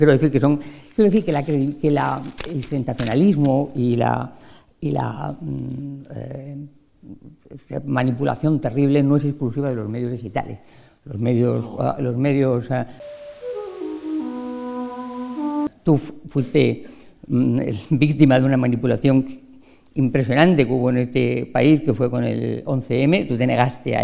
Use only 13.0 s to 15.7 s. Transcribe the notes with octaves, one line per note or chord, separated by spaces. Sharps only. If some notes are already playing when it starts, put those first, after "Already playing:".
Already playing: D5
B4
G#4
F#4
D#4
D#4
B3
D#4
D4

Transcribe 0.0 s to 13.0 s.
Quiero decir que son, quiero decir que, la, que la, el sensacionalismo y la, y la mm, eh, manipulación terrible no es exclusiva de los medios digitales. Los medios, ah, los medios ah,